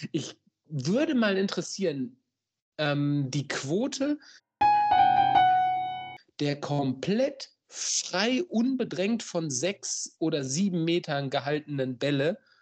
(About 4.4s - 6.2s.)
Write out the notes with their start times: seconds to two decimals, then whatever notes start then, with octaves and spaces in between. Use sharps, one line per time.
4.61 G#5
4.91 F#5
4.98 G5
5.16 G5
5.35 F#5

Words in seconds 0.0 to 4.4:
ich würde mal interessieren, ähm, die Quote